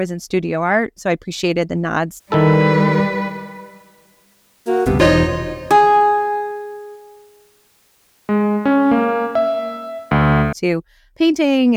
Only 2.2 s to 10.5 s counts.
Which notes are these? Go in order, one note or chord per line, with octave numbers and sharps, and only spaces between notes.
D#3 G3 E4 A4 B4
A#3 F#4
D2 G2 C3 B3 G4
E1 A#1 E3 D#4 F4 C5 C#5 D#5
G#4
G#3
C#4
A#3
E5
D2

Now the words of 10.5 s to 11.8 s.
to painting